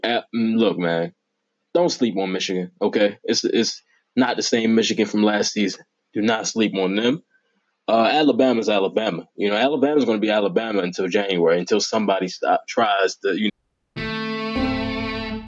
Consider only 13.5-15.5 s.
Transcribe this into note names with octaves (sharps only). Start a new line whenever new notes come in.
D#3 A3 C4
D1 G#2 C4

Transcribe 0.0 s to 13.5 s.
Mm, look, man, don't sleep on Michigan. Okay, it's it's not the same Michigan from last season. Do not sleep on them uh, Alabama's Alabama. You know, Alabama's going to be Alabama until January, until somebody stop tries to, you